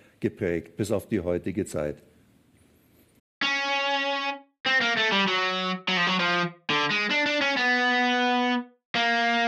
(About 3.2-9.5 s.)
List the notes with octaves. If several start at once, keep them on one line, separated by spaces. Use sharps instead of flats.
C#4
C4
A#3
A3
G3
F#3
F#3
F3
F#3
F3
D3
G#3
D4
D4
C#4
B3
A#3